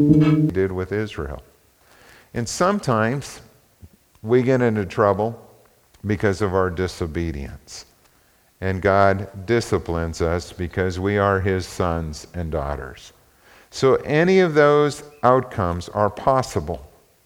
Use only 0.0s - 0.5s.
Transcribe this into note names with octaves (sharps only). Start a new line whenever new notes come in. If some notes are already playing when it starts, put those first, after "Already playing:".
Already playing: D3
D#3